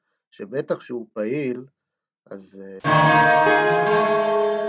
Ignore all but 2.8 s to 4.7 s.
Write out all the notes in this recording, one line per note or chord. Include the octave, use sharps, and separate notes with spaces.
A2 D3 D#3
A#3 D#4
F4 G#4
E3
G#3 A3